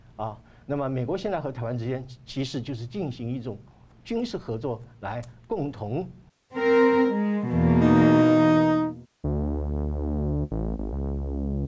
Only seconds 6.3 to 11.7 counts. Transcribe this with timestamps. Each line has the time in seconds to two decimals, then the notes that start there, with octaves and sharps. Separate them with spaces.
6.54 C4 A#4
7.09 G#3
7.50 E2 B2 A#3
7.81 D#4
9.24 D2
10.51 A1
10.78 G#1
10.92 C#2